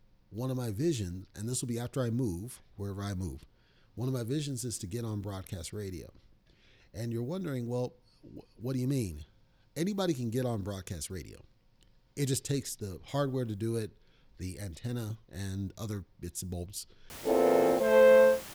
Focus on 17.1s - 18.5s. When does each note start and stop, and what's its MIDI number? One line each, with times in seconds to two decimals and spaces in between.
17.24 17.75 40
17.24 17.75 46
17.24 17.75 52
17.24 17.75 60
17.24 17.75 69
17.80 18.32 57
17.80 18.32 72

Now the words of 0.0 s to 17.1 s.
one of my visions, and this will be after I move, wherever I move, one of my visions is to get on broadcast radio. And you're wondering, well, what do you mean? Anybody can get on broadcast radio. It just takes the hardware to do it, the antenna and other bits and bulbs,